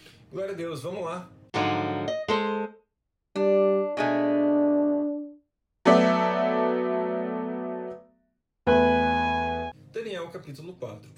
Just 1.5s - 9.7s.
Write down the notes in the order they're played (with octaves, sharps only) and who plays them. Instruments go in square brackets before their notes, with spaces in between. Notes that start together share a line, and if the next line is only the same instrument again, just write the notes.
[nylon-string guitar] G#2 D3 F3 F#3 D#4
D#5
G#3 A4 C5
[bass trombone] G3 [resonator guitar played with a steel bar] D4
[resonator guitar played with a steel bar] B2 G#3 A3 [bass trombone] D4
[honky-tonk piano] F#3 A3 B3 F#4 D5 E5
[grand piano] E2 A3 B4 [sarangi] G#5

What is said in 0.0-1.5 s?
Glória a Deus, vamos lá.